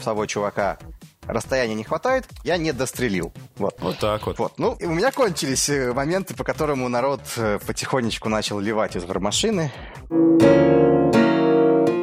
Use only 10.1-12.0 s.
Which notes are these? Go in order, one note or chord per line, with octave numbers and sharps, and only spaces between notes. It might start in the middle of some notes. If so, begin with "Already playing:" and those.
Already playing: D#2 C#3 E3
D#2 D3 F3 A#3 C#4
D#3 F#3 A#3 C#4 E4
F3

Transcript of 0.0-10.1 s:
того чувака, расстояния не хватает, я не дострелил. Вот. Вот так вот. Вот. Ну, и у меня кончились э, моменты, по которым народ э, потихонечку начал ливать из вармашины.